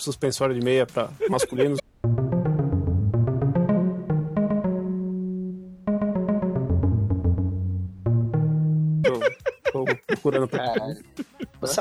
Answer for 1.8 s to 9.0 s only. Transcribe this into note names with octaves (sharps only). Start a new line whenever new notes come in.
A#2
C3
F3
D#3
C#3
F#2
F2
F#2
G#2
A#2
C3
C#3
F3
G#3
F3
F#3
D#3
G#3
G#3
F#3
G#3
G#3
F#3
G#3
F#3
C3
F2
F#2
A#2
G#2
F#2
F2
F#2
A#2
D#3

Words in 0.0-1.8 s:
suspensório de meia pra masculinos,